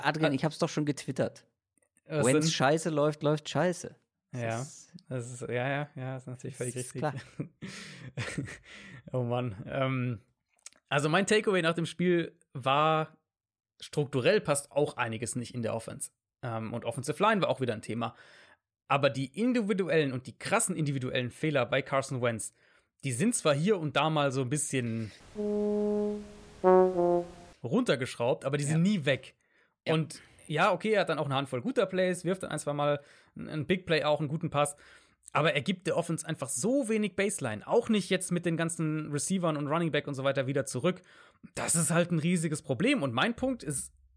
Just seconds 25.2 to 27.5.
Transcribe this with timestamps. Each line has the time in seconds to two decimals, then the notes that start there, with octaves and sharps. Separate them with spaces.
25.37 G#3
26.64 F#3
26.96 F3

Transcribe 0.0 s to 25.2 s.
Adrian, ich hab's doch schon getwittert. es Wenn's sind- scheiße läuft, läuft scheiße. Das Ja, ist- das ist, ja, ja, ja, ist natürlich völlig richtig. klar. oh Mann. Ähm, also mein Takeaway nach dem Spiel war, strukturell passt auch einiges nicht in der Offense. Ähm, und Offensive Line war auch wieder ein Thema. Aber die individuellen und die krassen individuellen Fehler bei Carson Wentz, die sind zwar hier und da mal so ein bisschen